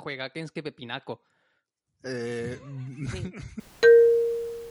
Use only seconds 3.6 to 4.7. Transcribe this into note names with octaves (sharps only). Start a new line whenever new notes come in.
A#4 G6